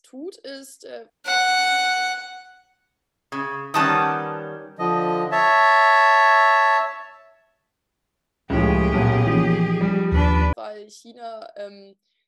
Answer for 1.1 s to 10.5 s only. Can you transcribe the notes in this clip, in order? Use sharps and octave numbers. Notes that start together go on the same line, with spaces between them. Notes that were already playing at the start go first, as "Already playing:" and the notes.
F#5
C#3
D#3 G3 B3 C#4 A5 D#6
D3 F3 D#5
C#5 E5 A5
C#2 A2 F3 F#3 G#3 G4 G#4
B1 A#2 A#3 B3 C#4
A#2 E3 F3 B3 C#4 D#4
G3
D#2 D4 B4